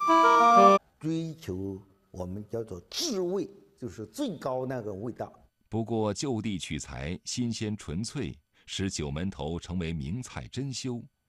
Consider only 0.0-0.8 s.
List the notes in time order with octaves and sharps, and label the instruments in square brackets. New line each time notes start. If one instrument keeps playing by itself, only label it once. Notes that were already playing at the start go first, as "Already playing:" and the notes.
Already playing: [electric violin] D6
[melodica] E4
A#4
A#3
G3